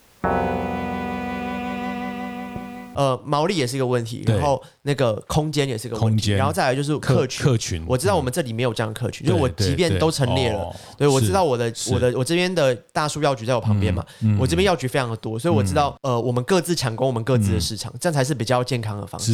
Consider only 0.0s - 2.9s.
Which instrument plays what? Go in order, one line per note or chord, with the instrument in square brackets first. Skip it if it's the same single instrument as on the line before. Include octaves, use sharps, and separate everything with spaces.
[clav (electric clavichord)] C2 F2 F#3 [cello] G3 B3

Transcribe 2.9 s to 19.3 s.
呃，毛利也是一个问题，然后那个空间也是个问题，然后再来就是客群。客群，我知道我们这里没有这样的客群，因为我即便都陈列了，对，我知道我的我的我这边的大树药局在我旁边嘛，我这边药局非常的多，所以我知道呃，我们各自抢攻我们各自的市场，这样才是比较健康的方式。